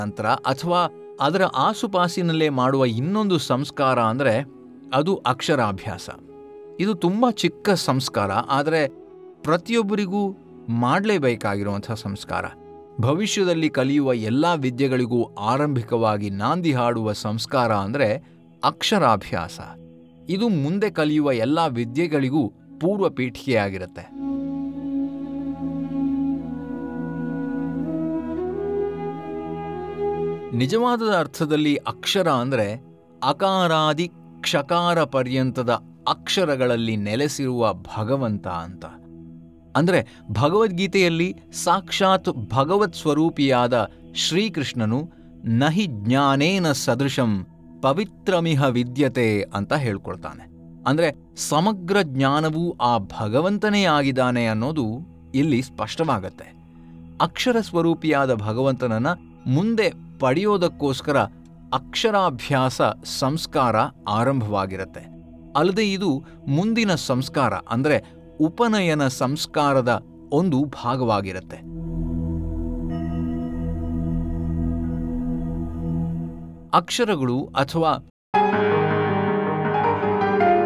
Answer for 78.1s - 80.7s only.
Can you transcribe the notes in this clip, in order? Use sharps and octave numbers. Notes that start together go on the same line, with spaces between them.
G3 G#4 G#5
G#2
D#3
G#2
G3
G#2
D#3
G#2
G#5
G2 A#4 A#5
G3 G#4 G#5
G3 G4 G5
F4 F5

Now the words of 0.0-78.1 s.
ನಂತರ ಅಥವಾ ಅದರ ಆಸುಪಾಸಿನಲ್ಲೇ ಮಾಡುವ ಇನ್ನೊಂದು ಸಂಸ್ಕಾರ ಅಂದರೆ ಅದು ಅಕ್ಷರಾಭ್ಯಾಸ. ಇದು ತುಂಬ ಚಿಕ್ಕ ಸಂಸ್ಕಾರ, ಆದರೆ ಪ್ರತಿಯೊಬ್ಬರಿಗೂ ಮಾಡಲೇಬೇಕಾಗಿರುವಂಥ ಸಂಸ್ಕಾರ. ಭವಿಷ್ಯದಲ್ಲಿ ಕಲಿಯುವ ಎಲ್ಲ ವಿದ್ಯೆಗಳಿಗೂ ಆರಂಭಿಕವಾಗಿ ನಾಂದಿ ಹಾಡುವ ಸಂಸ್ಕಾರ ಅಂದರೆ ಅಕ್ಷರಾಭ್ಯಾಸ. ಇದು ಮುಂದೆ ಕಲಿಯುವ ಎಲ್ಲ ವಿದ್ಯೆಗಳಿಗೂ ಪೂರ್ವ ಪೀಠಿಕೆಯಾಗಿರುತ್ತೆ ನಿಜವಾದ ಅರ್ಥದಲ್ಲಿ ಅಕ್ಷರ ಅಂದರೆ ಅಕಾರಾದಿ ಕ್ಷಕಾರ ಪರ್ಯಂತದ ಅಕ್ಷರಗಳಲ್ಲಿ ನೆಲೆಸಿರುವ ಭಗವಂತ ಅಂತ. ಅಂದರೆ ಭಗವದ್ಗೀತೆಯಲ್ಲಿ ಸಾಕ್ಷಾತ್ ಭಗವತ್ ಸ್ವರೂಪಿಯಾದ ಶ್ರೀಕೃಷ್ಣನು ನಹಿ ಜ್ಞಾನೇನ ಸದೃಶಂ ಪವಿತ್ರಮಿಹ ವಿದ್ಯತೆ ಅಂತ ಹೇಳ್ಕೊಳ್ತಾನೆ. ಅಂದರೆ ಸಮಗ್ರ ಜ್ಞಾನವು ಆ ಭಗವಂತನೇ ಆಗಿದ್ದಾನೆ ಅನ್ನೋದು ಇಲ್ಲಿ ಸ್ಪಷ್ಟವಾಗತ್ತೆ. ಅಕ್ಷರ ಸ್ವರೂಪಿಯಾದ ಭಗವಂತನನ್ನ ಮುಂದೆ ಪಡೆಯೋದಕ್ಕೋಸ್ಕರ ಅಕ್ಷರಾಭ್ಯಾಸ ಸಂಸ್ಕಾರ ಆರಂಭವಾಗಿರುತ್ತೆ. ಅಲ್ಲದೆ ಇದು ಮುಂದಿನ ಸಂಸ್ಕಾರ, ಅಂದರೆ ಉಪನಯನ ಸಂಸ್ಕಾರದ ಒಂದು ಭಾಗವಾಗಿರುತ್ತೆ. ಅಕ್ಷರಗಳು ಅಥವಾ